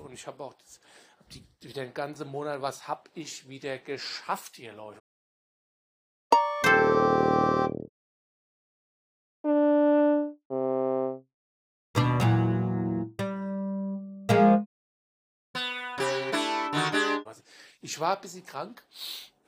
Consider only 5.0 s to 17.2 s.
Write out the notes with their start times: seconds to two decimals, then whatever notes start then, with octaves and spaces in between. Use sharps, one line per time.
6.32 D5 A#5 C#6
6.64 D#1 C4 G4 A4 C5 D6
9.45 D4
10.51 C3
11.95 D#2 B2 D4
12.20 E2 A#2 F#3
13.19 G3
14.29 F3 G#3 A#3
15.55 B3
15.98 C3 G4
16.32 A3 D4 E4
16.73 D3 D#3 F#4
16.92 G#3 D4 G4